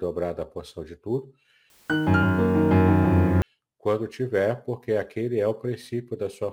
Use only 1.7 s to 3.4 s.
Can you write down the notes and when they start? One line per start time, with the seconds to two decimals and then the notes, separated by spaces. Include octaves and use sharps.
1.90 D#3 F#6
2.07 F#2
2.14 F6
2.22 F#2
2.38 A#3
2.55 D#3
2.71 F#2
2.87 D#3
3.04 F2